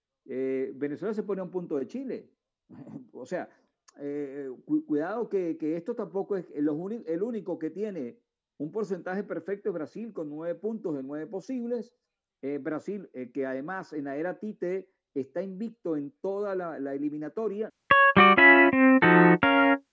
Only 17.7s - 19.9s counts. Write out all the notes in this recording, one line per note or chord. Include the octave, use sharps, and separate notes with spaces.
C#5
G3 F#4 D5
C#4 F4 E5 G#5 B5
C4
F3 D#4 F#4 A4
C#4 A#4 F5